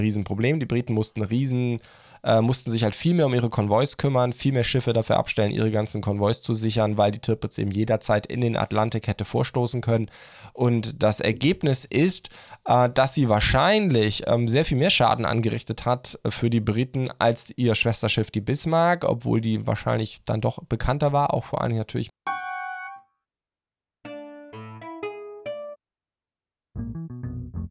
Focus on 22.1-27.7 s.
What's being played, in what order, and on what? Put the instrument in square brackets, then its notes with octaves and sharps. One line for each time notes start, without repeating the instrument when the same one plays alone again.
[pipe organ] F#5 [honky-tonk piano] G5 C#6
[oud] D4
A2
E4
G#4
D5
[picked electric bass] A#1 G#2 C3 A#3
E3
B2
A#1 F2 B2
F1 C2 F2 A3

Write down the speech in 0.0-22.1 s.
Riesenproblem. Die Briten mussten riesen äh, mussten sich halt viel mehr um ihre Konvois kümmern, viel mehr Schiffe dafür abstellen, ihre ganzen Konvois zu sichern, weil die Tirpitz eben jederzeit in den Atlantik hätte vorstoßen können. Und das Ergebnis ist, äh, dass sie wahrscheinlich ähm, sehr viel mehr Schaden angerichtet hat für die Briten als ihr Schwesterschiff die Bismarck, obwohl die wahrscheinlich dann doch bekannter war, auch vor allem natürlich